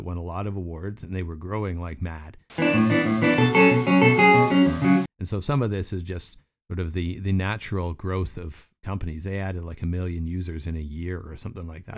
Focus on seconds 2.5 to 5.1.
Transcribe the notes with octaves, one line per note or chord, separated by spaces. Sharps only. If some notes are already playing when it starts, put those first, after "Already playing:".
E3 B3 D4
A2
E3 B3 D4
A2
E3 B3 D4
B2 A4
F#3 C#4 A4
B2
F#3 C#4
B2 A4
F#3 C#4 G#4
B2
F#3 C#4
E2
C#3 F#3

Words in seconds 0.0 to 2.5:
It won a lot of awards, and they were growing like mad.